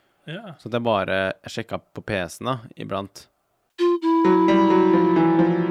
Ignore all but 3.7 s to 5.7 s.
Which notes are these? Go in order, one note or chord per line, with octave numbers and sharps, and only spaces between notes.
F4
E4
F#3
G3
F#3
F3
E3
F3